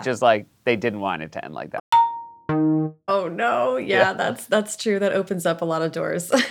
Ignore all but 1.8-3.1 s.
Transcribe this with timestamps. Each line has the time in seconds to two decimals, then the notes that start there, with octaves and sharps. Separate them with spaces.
1.92 A#5
2.49 D#3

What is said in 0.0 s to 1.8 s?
it just like they didn't want it to end like that.